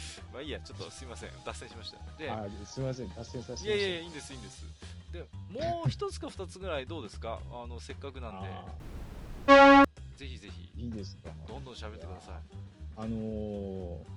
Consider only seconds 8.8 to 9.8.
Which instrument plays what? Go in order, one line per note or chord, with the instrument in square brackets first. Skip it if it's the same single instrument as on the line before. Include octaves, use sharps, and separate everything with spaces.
[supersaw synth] C#4